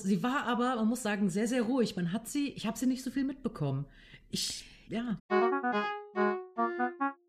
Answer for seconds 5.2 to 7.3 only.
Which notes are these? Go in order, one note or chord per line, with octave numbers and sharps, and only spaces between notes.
G#3 F#4
A#3
C#4
B3
G#3 G#4
G#3 F#4
A#3 F4
B3
C#4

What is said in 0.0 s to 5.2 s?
Sie war aber, man muss sagen, sehr, sehr ruhig. Man hat sie, ich habe sie nicht so viel mitbekommen. Ich, ja.